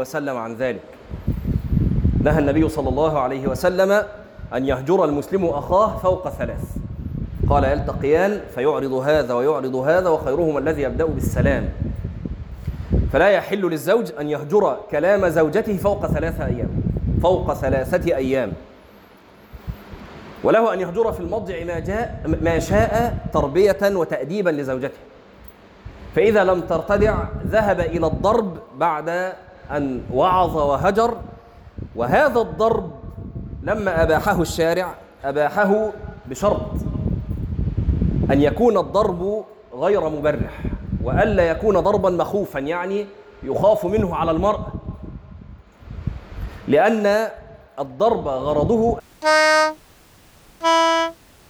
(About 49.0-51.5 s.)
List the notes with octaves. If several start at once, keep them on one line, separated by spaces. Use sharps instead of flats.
D#4
E4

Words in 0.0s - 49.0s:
وسلم عن ذلك. نهى النبي صلى الله عليه وسلم أن يهجر المسلم أخاه فوق ثلاث. قال يلتقيان فيعرض هذا ويعرض هذا وخيرهما الذي يبدأ بالسلام. فلا يحل للزوج أن يهجر كلام زوجته فوق ثلاثة أيام فوق ثلاثة أيام. وله أن يهجر في المضجع ما جاء ما شاء تربية وتأديبا لزوجته. فإذا لم ترتدع ذهب إلى الضرب بعد أن وعظ وهجر. وهذا الضرب لما أباحه الشارع أباحه بشرط أن يكون الضرب غير مبرح وألا يكون ضربا مخوفا يعني يخاف منه على المرأة لأن الضرب غرضه